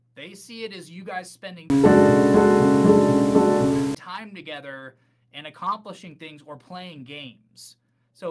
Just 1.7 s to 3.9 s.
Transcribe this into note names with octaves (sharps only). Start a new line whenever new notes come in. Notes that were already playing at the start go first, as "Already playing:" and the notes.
Already playing: C#3
G#3 D4 F#4 A4
C#3
G#3 D4 F#4 A4
C#3
G#3 D4 F#4 A4
C#3
G#3 D4 F#4 A4
C#3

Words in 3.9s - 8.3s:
time together and accomplishing things or playing games. So,